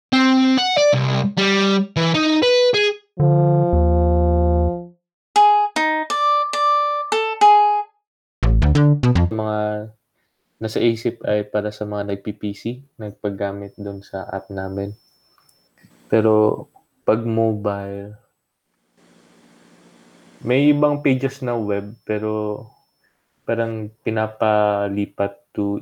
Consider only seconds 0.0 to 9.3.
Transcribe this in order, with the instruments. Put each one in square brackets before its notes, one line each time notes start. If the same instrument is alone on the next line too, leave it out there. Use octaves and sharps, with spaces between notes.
[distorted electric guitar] C4
F#5
D5
C2
G3
E3
D#4
B4
G#4
[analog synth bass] D3 [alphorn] F3
[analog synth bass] D#2
[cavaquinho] G#4
D#4
D5
D5
A4
G#4
[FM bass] A1
D2
D3
B2
F2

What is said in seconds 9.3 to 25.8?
mga nasa isip ay para sa mga nagpi-PC, nagpaggamit doon sa app namin. Pero pag mobile, may ibang pages na web pero parang pinapalipat to